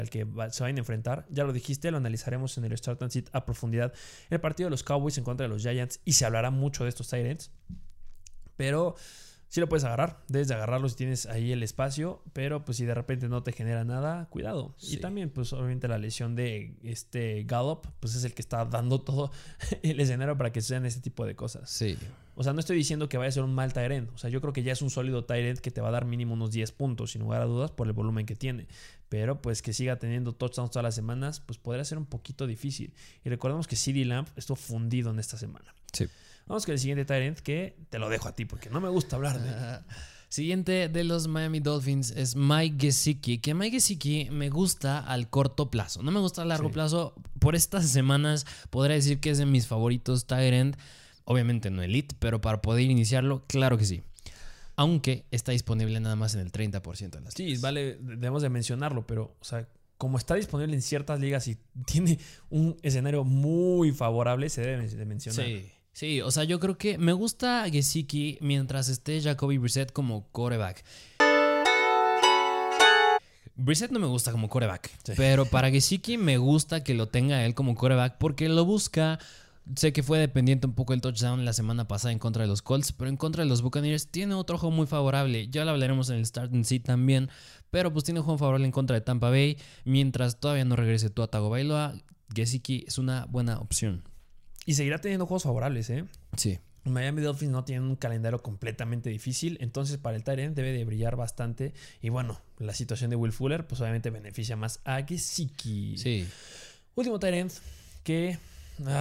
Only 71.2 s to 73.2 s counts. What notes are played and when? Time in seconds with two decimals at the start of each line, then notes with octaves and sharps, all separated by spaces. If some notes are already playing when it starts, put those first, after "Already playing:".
Already playing: B3 D4 A4 A5
71.65 B3 F#4 A4
72.22 C#4 F#4 A4 B5
72.80 A3 E4 G#4 F#5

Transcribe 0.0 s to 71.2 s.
el que se vayan a enfrentar. Ya lo dijiste, lo analizaremos en el Start and Sit a profundidad. El partido de los Cowboys en contra de los Giants y se hablará mucho de estos Tyrants. Pero sí lo puedes agarrar, debes de agarrarlo si tienes ahí el espacio, pero pues si de repente no te genera nada, cuidado. Y también pues obviamente la lesión de este Gallup, pues es el que está dando todo el escenario para que sean este tipo de cosas. Sí. O sea, no estoy diciendo que vaya a ser un mal Tyrant. O sea, yo creo que ya es un sólido Tyrant que te va a dar mínimo unos 10 puntos, sin lugar a dudas, por el volumen que tiene. Pero pues que siga teniendo touchdowns todas las semanas, pues podría ser un poquito difícil. Y recordemos que CD Lamp estuvo fundido en esta semana. Sí. Vamos con el siguiente Tyrant que te lo dejo a ti porque no me gusta hablar de. Siguiente de los Miami Dolphins es Mike Gesicki. Que Mike Gesicki me gusta al corto plazo. No me gusta a largo plazo. Por estas semanas podría decir que es de mis favoritos Tyrant. Obviamente no Elite, pero para poder iniciarlo, claro que sí. Aunque está disponible nada más en el 30% de las Sí, vale, debemos de mencionarlo, pero, o sea, como está disponible en ciertas ligas y tiene un escenario muy favorable, se debe de mencionar. Sí. Sí, o sea, yo creo que me gusta Gesicki mientras esté Jacoby Brissett como coreback.